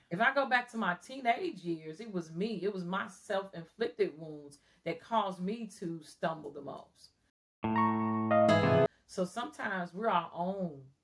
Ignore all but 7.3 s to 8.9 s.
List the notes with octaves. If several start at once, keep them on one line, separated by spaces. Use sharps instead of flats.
A2
A#5 C#6
D#5 F5
G#2 E3 E4 G#4
C3 F3 B3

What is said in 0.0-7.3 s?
If I go back to my teenage years, it was me. It was my self-inflicted wounds that caused me to stumble the most.